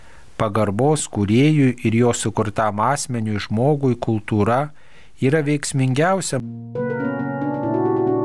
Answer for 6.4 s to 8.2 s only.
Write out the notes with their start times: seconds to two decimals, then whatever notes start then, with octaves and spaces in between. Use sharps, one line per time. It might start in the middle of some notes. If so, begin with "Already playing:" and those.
Already playing: A#2 A#3
6.75 C#3 F#3 A#3 B4
6.90 A#4
7.00 C#4
7.05 B3
7.19 C#3 F#3 A#3 C#4
7.41 D4
7.54 D4
7.63 A#2 A#3 E4
7.74 F#4
7.85 G4
7.96 F#4
8.07 A#2 D4